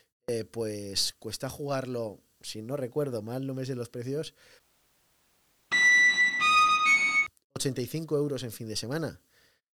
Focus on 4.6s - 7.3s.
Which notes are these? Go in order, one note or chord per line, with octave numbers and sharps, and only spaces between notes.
B6
D#6
C#7